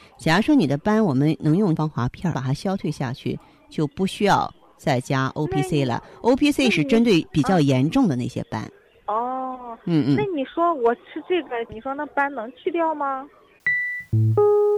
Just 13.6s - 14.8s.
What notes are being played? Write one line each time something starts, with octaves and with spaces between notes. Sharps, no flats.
B6
A2
G#4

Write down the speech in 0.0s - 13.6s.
假如说你的斑，我们能用芳华片儿把它消退下去，就不需要再加 O P C 了。O P C 是针对比较严重的那些斑。哦，嗯嗯。那你说我吃这个，你说那斑能去掉吗？